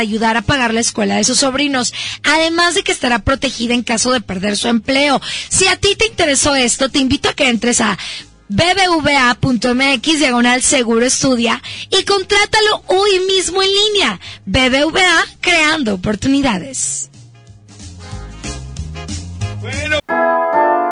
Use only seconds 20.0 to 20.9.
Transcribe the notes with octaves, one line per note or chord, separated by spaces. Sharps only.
B3 E4 G#4
D4 F4 A4